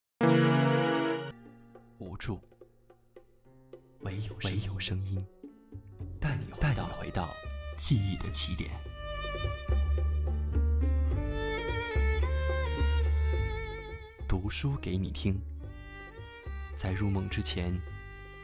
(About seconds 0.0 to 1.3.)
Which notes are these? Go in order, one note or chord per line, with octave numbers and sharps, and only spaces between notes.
C#3 E3 A#3 A#4 F#6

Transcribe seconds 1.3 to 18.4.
无助，唯有唯有声音带你带你回到记忆的起点。读书给你听，在入梦之前，